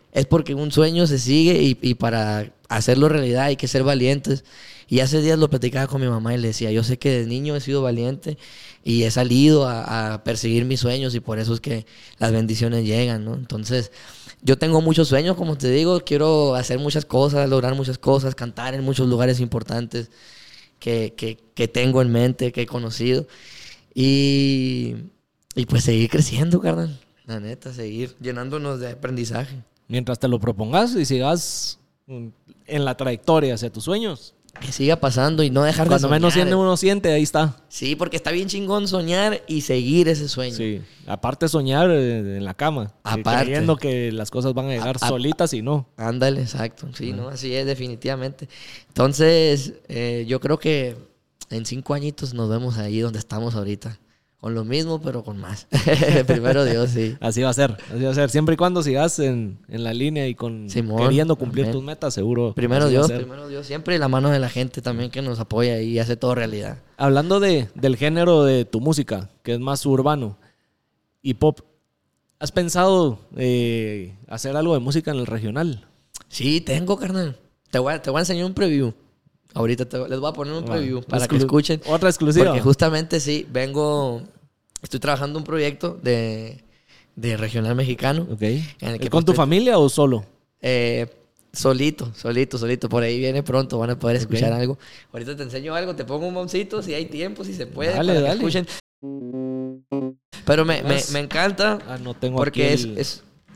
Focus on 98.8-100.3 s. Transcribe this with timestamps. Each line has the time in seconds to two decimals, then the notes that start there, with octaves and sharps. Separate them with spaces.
99.03 C#3
99.21 B2
99.32 C3
99.91 C#3
100.01 C3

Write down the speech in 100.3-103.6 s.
Pero me, me- Más- me encanta Ah, no tengo porque aquí es, es,